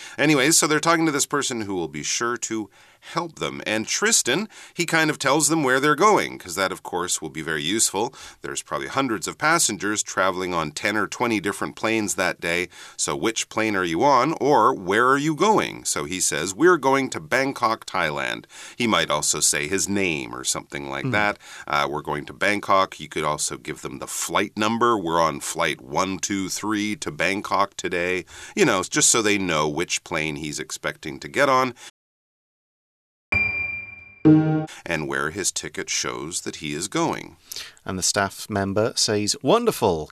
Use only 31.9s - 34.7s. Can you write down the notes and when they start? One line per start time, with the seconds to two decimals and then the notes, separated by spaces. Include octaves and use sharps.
33.32 D7
34.25 D#3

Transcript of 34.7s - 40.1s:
and where his ticket shows that he is going. And the staff member says, Wonderful.